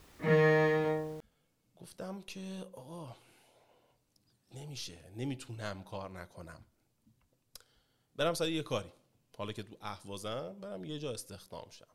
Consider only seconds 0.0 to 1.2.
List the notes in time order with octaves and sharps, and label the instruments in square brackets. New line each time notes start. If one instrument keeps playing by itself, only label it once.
[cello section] D#3 [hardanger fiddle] A#4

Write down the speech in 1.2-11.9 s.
گفتم که آقا نمیشه نمی‌تونم کار نکنم. برم سر یه کاری. حالا که تو اهوازم برم یه جا استخدام شم.